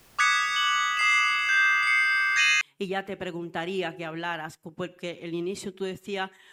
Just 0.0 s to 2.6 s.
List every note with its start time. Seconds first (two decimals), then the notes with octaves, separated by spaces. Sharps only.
0.19 D6 D#6 F#6 G#6 B6 C#7
0.56 F#7
0.97 D#6 C7 E7
1.49 G6
1.83 C7 C#7
2.36 G#6 A#6 D#7 E7 F#7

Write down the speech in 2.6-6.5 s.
Y ya te preguntaría que hablaras, porque el inicio tú decías